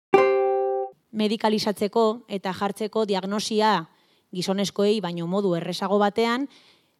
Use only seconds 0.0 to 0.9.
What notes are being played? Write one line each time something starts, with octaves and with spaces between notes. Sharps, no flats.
G4 C5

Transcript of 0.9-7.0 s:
medikalizatzeko eta jartzeko diagnosia gizonezkoei baino modu erresago batean